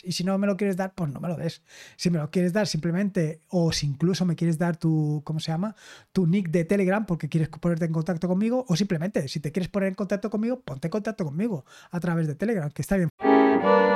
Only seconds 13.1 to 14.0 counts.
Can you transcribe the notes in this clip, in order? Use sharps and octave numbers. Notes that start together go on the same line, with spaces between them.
A3 C#4 E4 G4 G#4 A#4
G3 A#3 D4 A#4 B4 D5